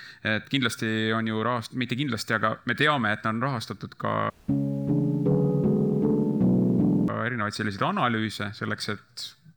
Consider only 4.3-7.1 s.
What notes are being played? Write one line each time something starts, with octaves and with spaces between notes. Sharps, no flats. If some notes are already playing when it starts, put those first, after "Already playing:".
C#3 G#3 C#4
C#3 E3 A3 D4 G#4
D3 F#3 C#4 G#4 B4
G#3 B3 F#4 A4
A3 D4 A4
B2 F#3 B3 E4
E3 G#3 D4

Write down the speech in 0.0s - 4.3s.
et kindlasti on ju rahast-, mitte kindlasti, aga me teame, et on rahastatud ka